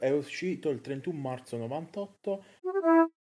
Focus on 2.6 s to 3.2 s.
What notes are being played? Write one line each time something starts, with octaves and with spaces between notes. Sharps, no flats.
F#4
G4
E4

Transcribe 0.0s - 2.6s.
è uscito il 31 marzo 98,